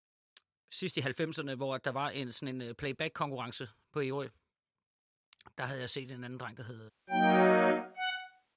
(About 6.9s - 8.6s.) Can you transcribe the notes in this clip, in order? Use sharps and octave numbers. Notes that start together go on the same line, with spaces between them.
F#3 A#3 D#4 G5
F#5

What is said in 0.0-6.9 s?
sidst i 90'erne, hvor der var en sådan en øh, playback-konkurrence på Ærø. Der havde jeg set en anden dreng, der hed...